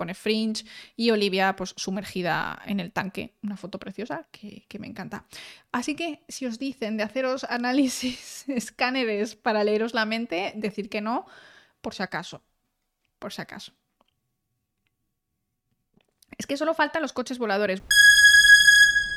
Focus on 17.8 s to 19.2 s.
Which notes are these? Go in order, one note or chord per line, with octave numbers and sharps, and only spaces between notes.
G#6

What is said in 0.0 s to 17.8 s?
pone fringe y Olivia pues sumergida en el tanque, una foto preciosa que, que me encanta. Así que si os dicen de haceros análisis, escáneres para leeros la mente, decir que no, por si acaso, por si acaso. Es que solo faltan los coches voladores.